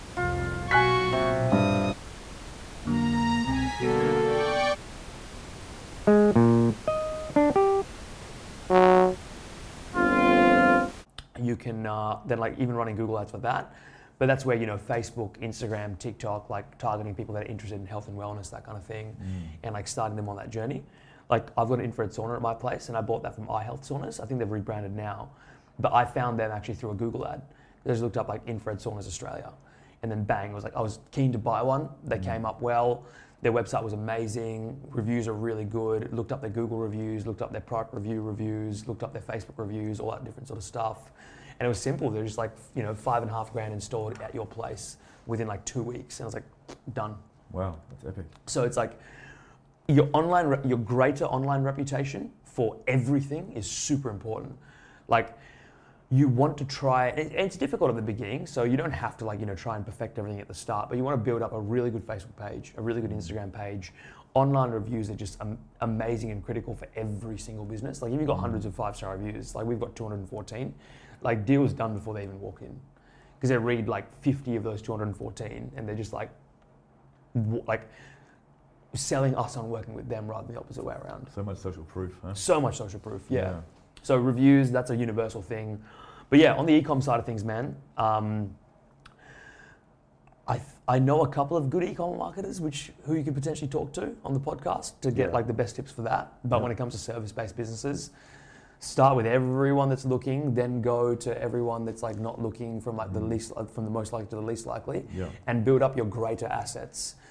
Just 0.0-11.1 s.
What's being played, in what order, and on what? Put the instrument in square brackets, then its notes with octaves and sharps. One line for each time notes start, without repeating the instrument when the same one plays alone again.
[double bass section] C2 F2 [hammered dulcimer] F4
[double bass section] B1 A#2 [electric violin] F#4 C#6 [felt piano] G#5 F#6 B6
[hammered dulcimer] C3
[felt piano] G2 [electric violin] D#6
[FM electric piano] F2 D3 F#3 [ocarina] A#3 [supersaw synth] A#5
[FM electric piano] C2 B2 G#3 [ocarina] C4 [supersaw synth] G#5 B6
[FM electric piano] B2 G3 B3 [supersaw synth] D3 A#3 [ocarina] F#4 [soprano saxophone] A4
[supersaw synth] D5 G5 C#6
[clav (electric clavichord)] G#3
A#2
D#5
D4
G4
[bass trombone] F#3
[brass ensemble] G1 F2 C4 F4